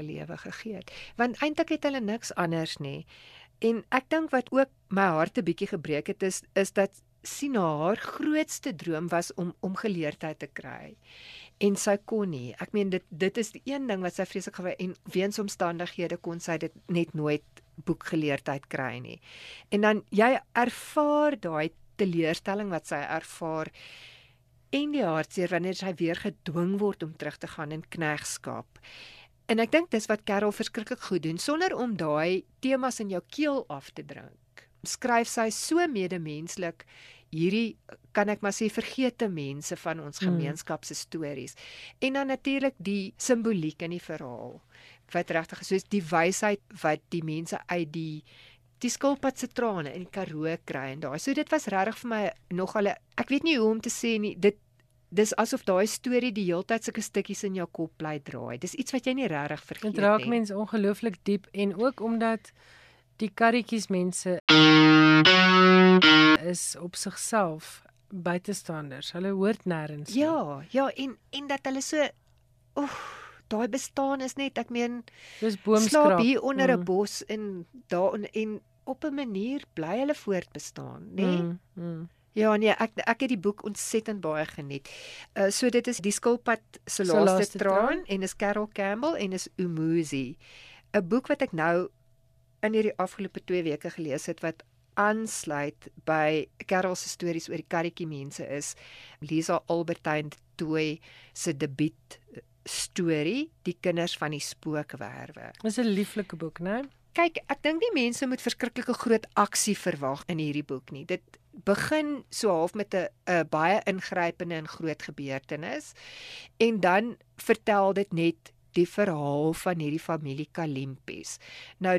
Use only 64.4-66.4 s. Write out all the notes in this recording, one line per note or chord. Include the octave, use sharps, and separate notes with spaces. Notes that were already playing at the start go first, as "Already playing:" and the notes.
D#3
F#3
D#3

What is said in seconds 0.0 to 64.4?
lewe gegee het. Want eintlik het hulle niks anders nie. En ek dink wat ook my hart 'n bietjie gebreek het is is dat Sina haar grootste droom was om om geleerdheid te kry en sy kon nie. Ek meen dit dit is die een ding wat sy vreeslik gewy en weens omstandighede kon sy dit net nooit boekgeleerdheid kry nie. En dan jy ervaar daai teleurstelling wat sy ervaar en die hartseer wanneer sy weer gedwing word om terug te gaan in knegskap. En ek dink dis wat Carol verskriklik goed doen sonder om daai temas in jou keel af te drink skryf sy so medemenslik hierdie kan ek maar sê vergete mense van ons hmm. gemeenskap se stories. En dan natuurlik die simboliek in die verhaal wat regtig soos die wysheid wat die mense uit die die skulpad se trane in Karoo kry en daai so dit was regtig vir my nog al ek weet nie hoe om te sê nie dit dis asof daai storie die heeltyd sulke stukkies in jou kop bly draai. Dis iets wat jy nie regtig vergeet nie dit raak mense ongelooflik diep en ook omdat die karretjies mense